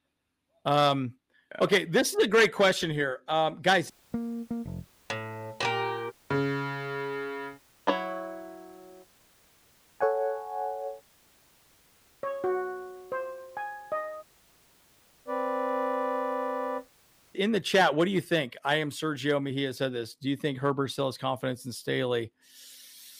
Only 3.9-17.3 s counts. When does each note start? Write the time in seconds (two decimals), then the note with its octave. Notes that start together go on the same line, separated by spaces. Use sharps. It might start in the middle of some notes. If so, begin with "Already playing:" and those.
4.14 A#3
4.50 A#3
4.65 F1
5.10 A2
5.60 A#2 G4 A#4
6.30 C#3
7.87 F#3 E4 C#5
10.00 A4 C#5 F#5 G#5
12.23 C#5
12.44 F#4
13.12 C5
13.57 G#5
13.92 D#5
15.28 C4 B4 D5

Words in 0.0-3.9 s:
Um, okay, this is a great question here, um, guys.